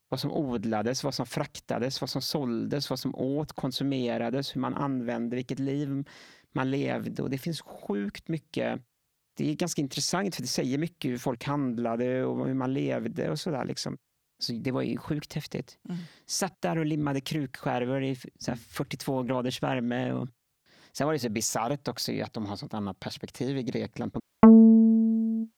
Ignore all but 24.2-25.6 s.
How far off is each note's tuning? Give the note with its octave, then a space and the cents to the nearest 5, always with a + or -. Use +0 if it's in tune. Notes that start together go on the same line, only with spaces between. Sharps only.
A3 +30